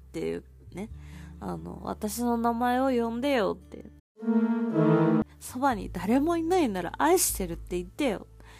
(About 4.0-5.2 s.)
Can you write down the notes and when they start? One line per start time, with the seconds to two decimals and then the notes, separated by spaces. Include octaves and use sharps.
4.20 A3 A#3
4.74 D#3 E3 A3 E4